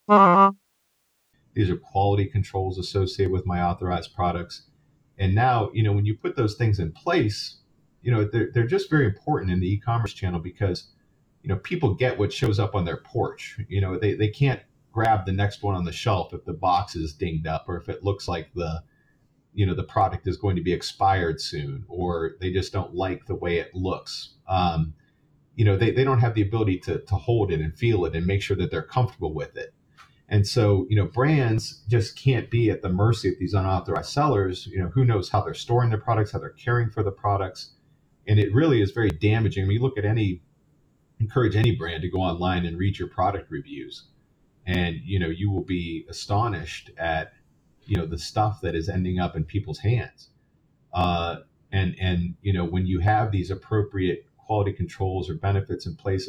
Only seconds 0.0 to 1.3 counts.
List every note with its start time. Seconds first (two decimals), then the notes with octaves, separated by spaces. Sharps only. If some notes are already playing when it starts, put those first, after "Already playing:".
0.10 G#3
0.18 G3
0.26 F3
0.35 G3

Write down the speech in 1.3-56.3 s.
These are quality controls associated with my authorized products. And now, you know, when you put those things in place, you know, they're, they're just very important in the e-commerce channel because, you know, people get what shows up on their porch. You know, they, they can't grab the next one on the shelf if the box is dinged up or if it looks like the, you know, the product is going to be expired soon or they just don't like the way it looks. Um, you know, they, they don't have the ability to, to hold it and feel it and make sure that they're comfortable with it. And so, you know, brands just can't be at the mercy of these unauthorized sellers. You know, who knows how they're storing their products, how they're caring for the products. And it really is very damaging. I mean, you look at any, encourage any brand to go online and read your product reviews. And, you know, you will be astonished at, you know, the stuff that is ending up in people's hands. Uh, and, and, you know, when you have these appropriate quality controls or benefits in place